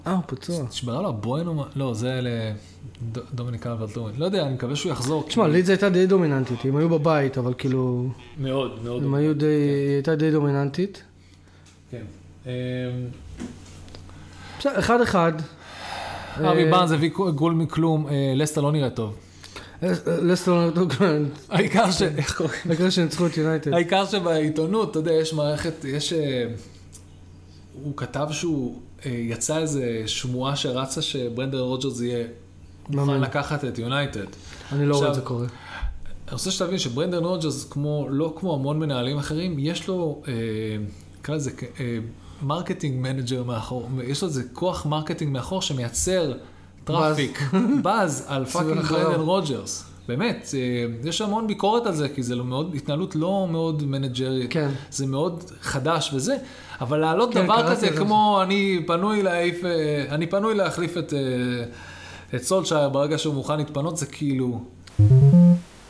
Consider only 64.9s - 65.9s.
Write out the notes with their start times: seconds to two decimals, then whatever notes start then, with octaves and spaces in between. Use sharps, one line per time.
64.99 G#2
65.10 C3
65.21 C#3
65.33 F3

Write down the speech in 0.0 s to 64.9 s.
אה, הוא פצוע. נשברה לו הבוהן או מה? לא, זה לדומיניק אלברט לואין. לא יודע, אני מקווה שהוא יחזור. תשמע, לידס הייתה די דומיננטית, הם היו בבית, אבל כאילו, מאוד, מאוד. הם היו די, היא הייתה די דומיננטית. כן. אה, בסדר, אחד אה, באנז הביא גול מכלום, אה, לסטר לא נראה טוב. אה, לסטר דוגלנד, העיקר ש... איך קוראים? העיקר שניצחו את יונייטד. העיקר שבעיתונות, אתה יודע, יש מערכת, יש... אה, הוא כתב שהוא, יצא איזה שמועה שרצה שברנדן רוג'רס יהיה מוכן מאמן. לקחת את יונייטד. אני לא רואה את זה קורה. אני רוצה שתבין שברנדן רוג'רס, לא כמו המון מנהלים אחרים, יש לו, נקרא לזה, marketing manager מאחור, יש לו איזה כוח marketing מאחור שמייצר traffic, באז על פאקינג. ברנדר רוג'רס. באמת, אה, יש המון ביקורת על זה, כי זה לא מאוד, התנהלות לא מאוד מנג'רית, כן. זה מאוד חדש וזה, אבל להעלות כן, דבר כזה על זה. כמו אני פנוי להעיף, אה, אני פנוי להחליף את, אה, את סולשייר ברגע שהוא מוכן להתפנות, זה כאילו,